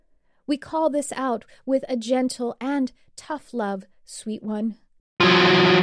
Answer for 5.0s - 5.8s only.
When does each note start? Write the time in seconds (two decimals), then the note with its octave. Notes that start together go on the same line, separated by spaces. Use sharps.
5.20 F3 F#3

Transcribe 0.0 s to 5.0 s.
We call this out with a gentle and tough love, sweet one.